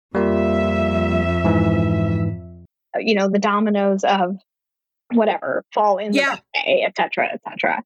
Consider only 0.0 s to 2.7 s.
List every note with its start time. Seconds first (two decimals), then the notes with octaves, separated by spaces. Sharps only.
0.15 F2 G3 A#3 F4 E5
1.44 G#2 E3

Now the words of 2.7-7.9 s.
uh, you know, the dominoes of whatever fall in Yeah. the way, et cetera, et cetera.